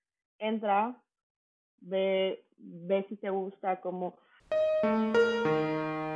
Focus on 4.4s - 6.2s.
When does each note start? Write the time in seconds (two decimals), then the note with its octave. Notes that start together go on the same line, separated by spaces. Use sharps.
4.52 D#5
4.83 A3
5.14 A#4
5.45 D#3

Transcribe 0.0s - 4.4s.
entra, ve, ve si te gusta, cómo